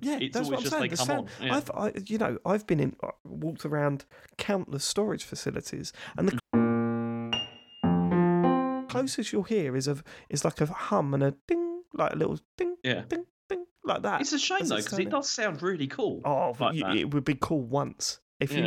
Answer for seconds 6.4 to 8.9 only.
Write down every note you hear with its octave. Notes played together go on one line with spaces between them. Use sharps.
A#2
F7
F2
F3
C4